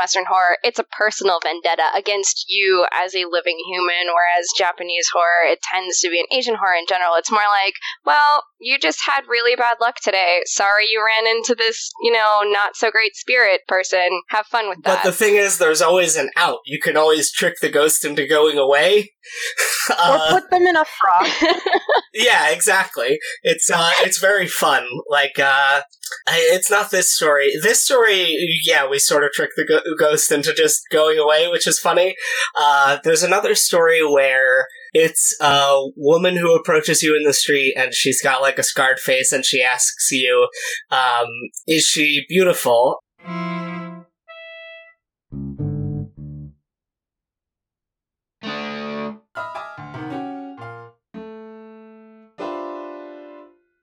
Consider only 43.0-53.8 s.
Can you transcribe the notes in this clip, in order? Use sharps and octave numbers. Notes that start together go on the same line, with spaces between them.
F3 E4
E5
C#2
G1 G#2 D3 B3
D2
A3 D4
D#5 E5 B5 F6
D#5 E5 G#5 A5 D6
D2
C3 D#3 B3
C#4 F#4 G4
A#2 F5
A3
D4 F4 G4 B4 C5 E5